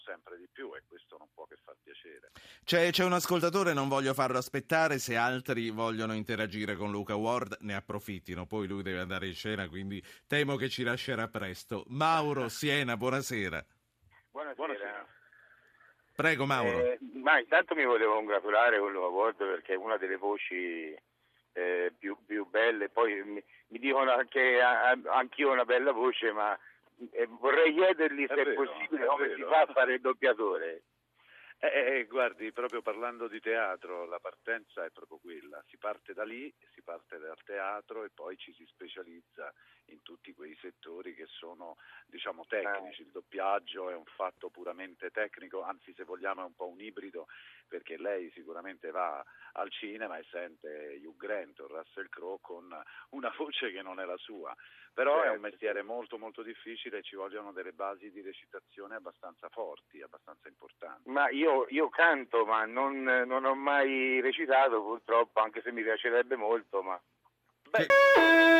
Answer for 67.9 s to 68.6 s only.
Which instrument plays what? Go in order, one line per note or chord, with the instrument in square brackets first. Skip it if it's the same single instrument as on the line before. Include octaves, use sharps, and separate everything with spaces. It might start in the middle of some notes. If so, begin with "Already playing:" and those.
Already playing: [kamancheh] C#5
E4